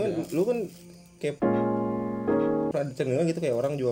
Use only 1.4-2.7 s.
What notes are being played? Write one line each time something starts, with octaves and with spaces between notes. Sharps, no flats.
A#2 G#3 C#4 F4
D#3 A#3 C#4 G#4